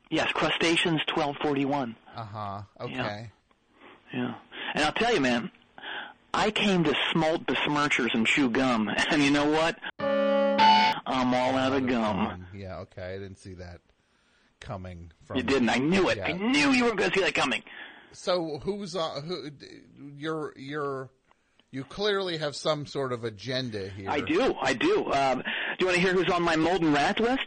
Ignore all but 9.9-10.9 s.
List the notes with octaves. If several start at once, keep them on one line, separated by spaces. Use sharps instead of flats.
G#3 C#4 D5
B1 F#5 A5